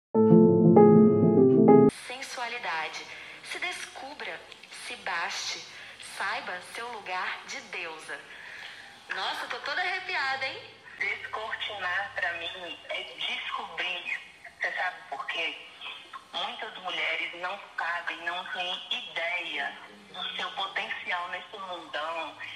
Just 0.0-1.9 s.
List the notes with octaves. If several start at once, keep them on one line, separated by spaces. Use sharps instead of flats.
A2 A4
F3 A3
A2
F3 A3
A2 G#4
F3 A3
A2
F3 A3
C3 G4
E3
A3
C3 G#4